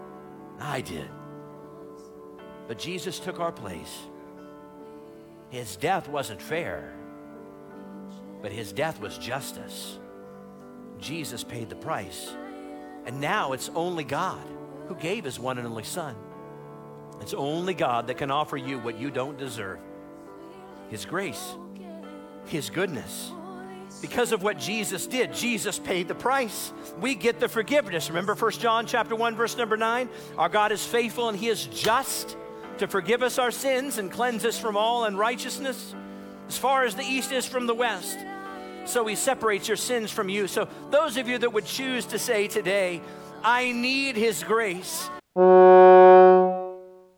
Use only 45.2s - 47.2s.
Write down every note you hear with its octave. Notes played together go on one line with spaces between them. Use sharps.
F#3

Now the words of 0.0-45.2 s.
I did. But Jesus took our place. His death wasn't fair, but his death was justice. Jesus paid the price. And now it's only God who gave his one and only Son. It's only God that can offer you what you don't deserve His grace his goodness. Because of what Jesus did, Jesus paid the price. We get the forgiveness. Remember 1 John chapter 1 verse number 9? Our God is faithful and he is just to forgive us our sins and cleanse us from all unrighteousness as far as the east is from the west. So he separates your sins from you. So those of you that would choose to say today, I need his grace.